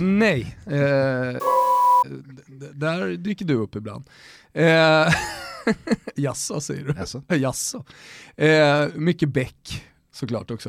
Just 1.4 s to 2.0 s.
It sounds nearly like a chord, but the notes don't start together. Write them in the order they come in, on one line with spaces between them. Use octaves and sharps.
C#5 C5 B5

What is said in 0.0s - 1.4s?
Nej, eh,